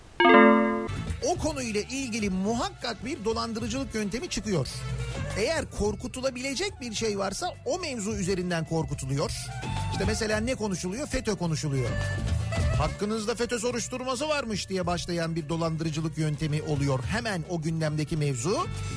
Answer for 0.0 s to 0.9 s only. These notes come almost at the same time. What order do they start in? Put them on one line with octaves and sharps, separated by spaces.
F4 C4 A4 A3